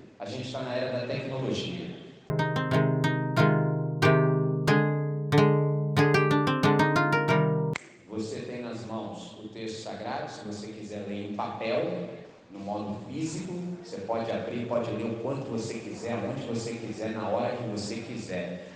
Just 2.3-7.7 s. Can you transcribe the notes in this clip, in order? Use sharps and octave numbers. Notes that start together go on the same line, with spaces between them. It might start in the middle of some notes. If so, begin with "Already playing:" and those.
Already playing: C3 D#3 G#3 C4
D#4
C4
C3 D#3 G#3
D#4
C3 D#3 G#3 F4
C3 D#3 G#3 G4
D3 G#3 G#4
D3
G#3
D3 G#3 G#4
G4
D4
C4
D3 G#3 D4
D#4
F4
A#4
C3 D#3 G3 A#4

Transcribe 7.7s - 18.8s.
Você tem nas mãos o texto sagrado, se você quiser ler em papel, no modo físico, você pode abrir, pode ler o quanto você quiser, onde você quiser, na hora que você quiser.